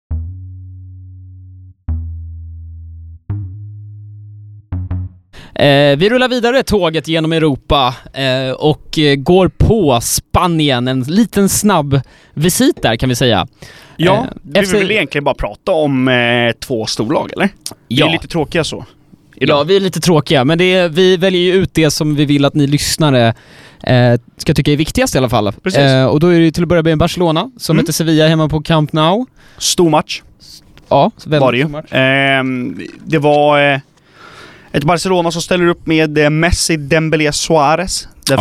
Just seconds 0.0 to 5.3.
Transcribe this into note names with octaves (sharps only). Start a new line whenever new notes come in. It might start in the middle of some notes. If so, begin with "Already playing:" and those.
E2
F#2
E2
G#2
F#2
G#2
F#2
F#2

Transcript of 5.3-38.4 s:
Eh, vi rullar vidare tåget genom Europa eh, och eh, går på Spanien. En liten snabb visit där kan vi säga. Ja, Eh, vi vill egentligen bara prata om eh, två storlag, eller? Vi Ja. är lite tråkiga så. Ja, vi är lite tråkiga, men är, vi väljer ju ut det som vi vill att ni lyssnare eh, ska tycka är viktigast i alla fall. Precis. Eh, och då är det till att börja med Barcelona, som Mm. möter Sevilla hemma på Camp Nou. Stor match. Ja, väldigt var det ju. stor match. Ehm, det var eh, ett Barcelona som ställer upp med eh, Messi, Dembélé, Suarez där Ja.